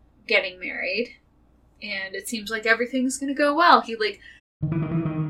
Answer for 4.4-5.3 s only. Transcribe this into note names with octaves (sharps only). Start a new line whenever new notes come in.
D#3
E3
D#3
E3
D#3